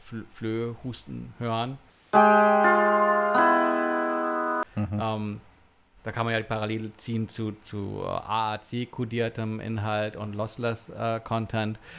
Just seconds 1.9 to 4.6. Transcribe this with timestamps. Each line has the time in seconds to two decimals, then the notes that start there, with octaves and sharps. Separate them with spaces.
2.13 G#3 G4 G5
2.64 F4
3.34 B3 E4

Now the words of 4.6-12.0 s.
Mhm. Ähm, da kann man ja die Parallele ziehen zu, zu äh, AAC-kodiertem Inhalt und Lossless-Content, äh,